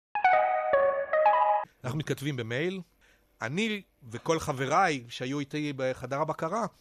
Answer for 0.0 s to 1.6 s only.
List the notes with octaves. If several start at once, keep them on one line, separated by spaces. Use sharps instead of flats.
G#5
F#5
D#5
C#5
D#5
G#5
B5